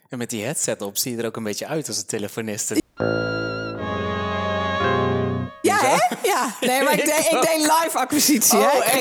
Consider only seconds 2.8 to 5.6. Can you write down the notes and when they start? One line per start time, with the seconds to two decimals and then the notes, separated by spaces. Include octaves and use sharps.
3.00 A1 E4 F6
3.79 F#2 C3 G#3 C#5 D#5
4.80 F#2 B2 G#3 F4 G4 C5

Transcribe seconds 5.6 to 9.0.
Ja, hè? Ja. Nee, maar ik deed, ik deed live acquisitie. hè? Oh, echt?